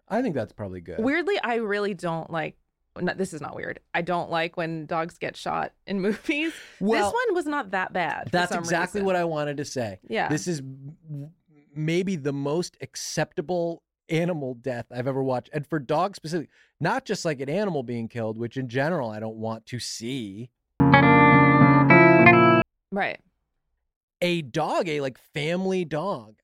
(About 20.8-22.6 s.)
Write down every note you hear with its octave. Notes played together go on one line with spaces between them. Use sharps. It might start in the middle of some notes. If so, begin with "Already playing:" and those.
Already playing: F2 C#3 A#3
C#4
A#3 D4
C#3
C#3
F3 E4
A#2
F4
E4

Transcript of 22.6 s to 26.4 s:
Right. A dog, a like family dog.